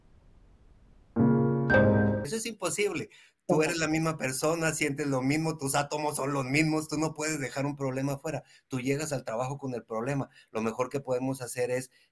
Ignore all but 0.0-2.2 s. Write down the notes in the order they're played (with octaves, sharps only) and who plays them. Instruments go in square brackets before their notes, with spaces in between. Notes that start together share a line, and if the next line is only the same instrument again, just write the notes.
[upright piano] A#2 C#3
[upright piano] C2 G#2 [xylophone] C5 G6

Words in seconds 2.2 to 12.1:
Eso es imposible. Tú eres la misma persona, sientes lo mismo, tus átomos son los mismos, tú no puedes dejar un problema afuera. Tú llegas al trabajo con el problema. Lo mejor que podemos hacer es